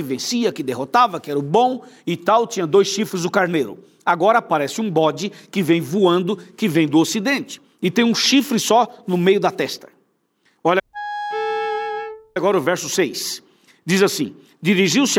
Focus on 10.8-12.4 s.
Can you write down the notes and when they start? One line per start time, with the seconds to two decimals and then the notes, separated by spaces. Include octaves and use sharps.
10.96 G#5
11.32 A4